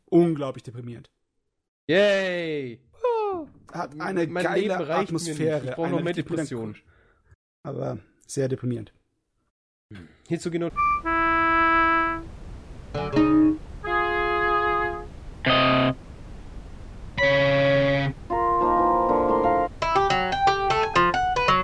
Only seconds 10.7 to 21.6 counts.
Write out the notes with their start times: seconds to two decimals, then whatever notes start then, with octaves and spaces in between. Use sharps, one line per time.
10.77 D6
11.06 E4
12.94 F#2 D3
13.12 C#3 D#4
13.85 F4 G#4
15.46 C3 D#5
17.18 C#3 C#5 B5
18.30 F4 A#4
18.60 F3 A#3 D#4
18.77 E3 F3
19.09 D3 A#3
19.28 A2 A#4 C6
19.43 A#4 F5
19.82 E4
19.96 G4
20.10 F#3
20.32 G5
20.47 G4
20.70 A3
20.83 G#5
20.96 F3
21.14 F#5
21.36 B4
21.48 F#3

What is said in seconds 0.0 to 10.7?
unglaublich deprimierend. Yay! Hat eine Mein geile Atmosphäre. Ich brauche noch mehr Depressionen. Aber sehr deprimierend. Hitsugino